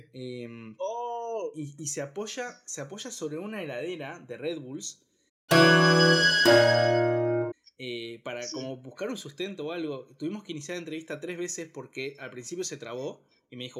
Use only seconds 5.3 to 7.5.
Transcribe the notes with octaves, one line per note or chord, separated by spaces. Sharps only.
E3 F#3 D4 F#6 G#6
A#2 D#4 F4 D5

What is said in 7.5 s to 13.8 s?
eh, para como buscar un sustento o algo. Tuvimos que iniciar la entrevista tres veces porque al principio se trabó y me dijo,